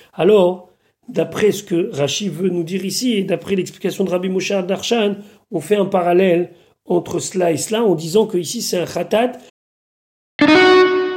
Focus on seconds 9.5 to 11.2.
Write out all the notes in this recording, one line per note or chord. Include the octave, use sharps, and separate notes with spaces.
D4
D#4
F#4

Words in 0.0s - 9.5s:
Alors, d'après ce que Rashi veut nous dire ici, et d'après l'explication de Rabbi Moshe Darshan, on fait un parallèle entre cela et cela en disant que ici c'est un khatat